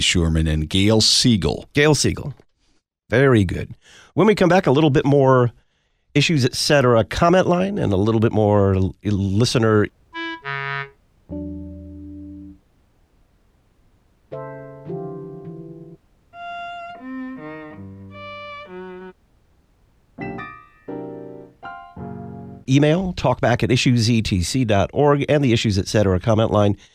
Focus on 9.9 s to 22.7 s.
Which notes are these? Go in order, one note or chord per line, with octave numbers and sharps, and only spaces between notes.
E4
C#3
E2 F#3 D4
C#3 A4 C5 E5
D3 E3 F3 F4 G4
E3
F5
C4
D#3
G2
D5
F#3
B1 A#2 D3 G4 B6 E7
D6 D#6 A6 A#6 D7
C3 F#3 D4 E4 G4 A#4
F5 G5 C6 F6
F#2 A#2 C#3